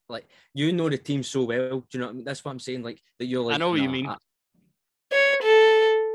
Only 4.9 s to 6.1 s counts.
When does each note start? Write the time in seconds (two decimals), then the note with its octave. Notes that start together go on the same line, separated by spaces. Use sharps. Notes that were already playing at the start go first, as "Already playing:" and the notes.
5.12 C#5
5.43 A4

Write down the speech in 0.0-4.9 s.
Like you know the team so well. Do you know what I mean? That's what I'm saying. Like that you're like. I know what nah, you mean. I,